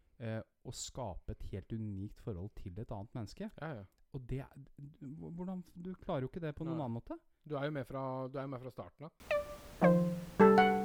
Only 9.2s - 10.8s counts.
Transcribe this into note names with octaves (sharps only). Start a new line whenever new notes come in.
D5
D#3 F3 C5
G3 A4
F#5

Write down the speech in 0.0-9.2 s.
eh, og skape et helt unikt forhold til et annet menneske. Ja, ja. Og det hvordan, Du klarer jo ikke det på noen Nei. annen måte. Du er jo med fra, du med fra starten av.